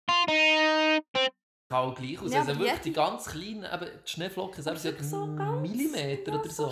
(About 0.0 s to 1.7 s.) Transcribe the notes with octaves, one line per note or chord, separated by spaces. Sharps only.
F4
D#4
C4